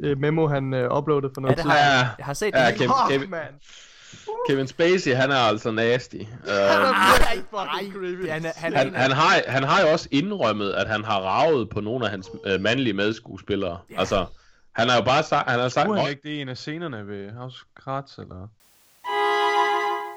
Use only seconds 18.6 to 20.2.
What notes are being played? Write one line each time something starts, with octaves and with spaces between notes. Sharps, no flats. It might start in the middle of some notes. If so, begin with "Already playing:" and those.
F4 G#4 B5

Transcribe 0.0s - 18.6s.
uh, memo, han uh, uploadede for Ja, noget det tid. har Ja. jeg. Jeg har set Ja, det. Kevin- Fuck, Kevin- man. Kevin Spacey, han er altså nasty. Uh, Ej, fucking creepy. det- han, er- han, er han, han, har, han har jo også indrømmet, at han har ravet på nogle af hans øh, mandlige medskuespillere. Ja. Altså, han har jo bare sagt, han har sagt, Tror han "Nå, ikke, det er en af scenerne ved House of Cards, eller?